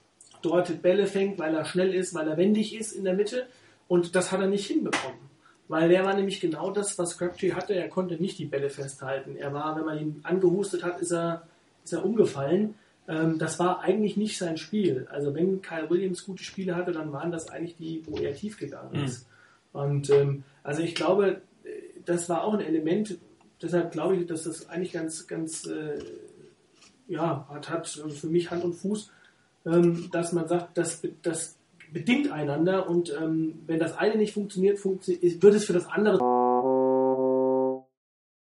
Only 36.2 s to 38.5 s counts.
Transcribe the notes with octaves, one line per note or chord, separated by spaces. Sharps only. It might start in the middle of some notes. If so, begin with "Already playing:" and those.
Already playing: B2
C3
C3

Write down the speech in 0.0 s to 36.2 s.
dort Bälle fängt, weil er schnell ist, weil er wendig ist in der Mitte. Und das hat er nicht hinbekommen. Weil der war nämlich genau das, was Crabtree hatte. Er konnte nicht die Bälle festhalten. Er war, wenn man ihn angehustet hat, ist er, ist er umgefallen. Ähm, das war eigentlich nicht sein Spiel. Also wenn Kyle Williams gute Spiele hatte, dann waren das eigentlich die, wo er tief gegangen mhm. ist. Mhm. Und ähm, also ich glaube, das war auch ein Element, deshalb glaube ich, dass das eigentlich ganz, ganz äh, ja, hat, hat für mich Hand und Fuß, ähm, dass man sagt, das, das bedingt einander und ähm, wenn das eine nicht funktioniert, funktio wird es für das andere